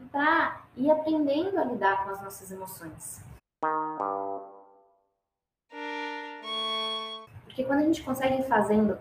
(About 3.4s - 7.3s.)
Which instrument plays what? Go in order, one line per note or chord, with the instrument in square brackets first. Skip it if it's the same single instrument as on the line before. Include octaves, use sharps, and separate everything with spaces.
[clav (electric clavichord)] D#3
G2
[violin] D4 A#4
A3 C#6